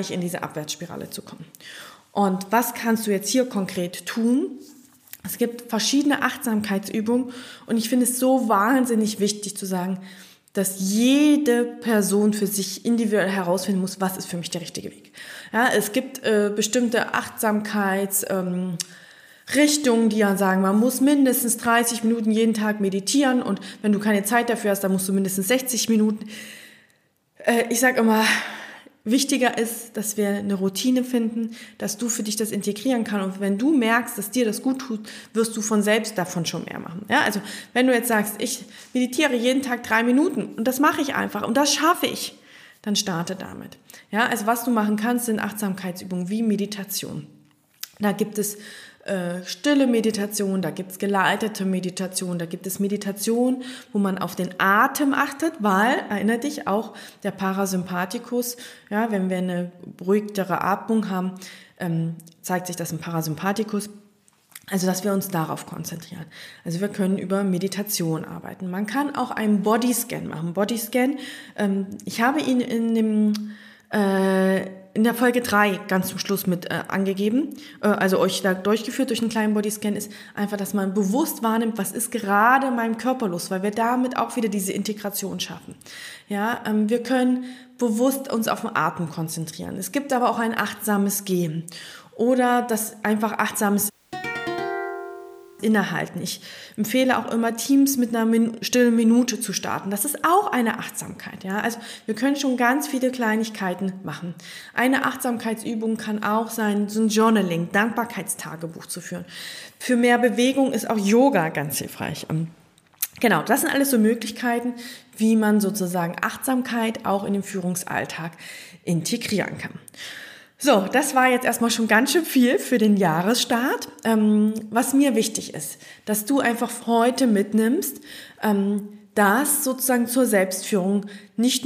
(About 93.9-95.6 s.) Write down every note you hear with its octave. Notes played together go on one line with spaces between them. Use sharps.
F#4
A#4
F5
F4
G4